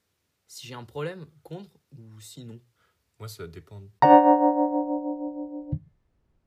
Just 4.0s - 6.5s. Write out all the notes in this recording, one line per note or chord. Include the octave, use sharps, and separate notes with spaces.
D4 C5 D5 F#5 A#5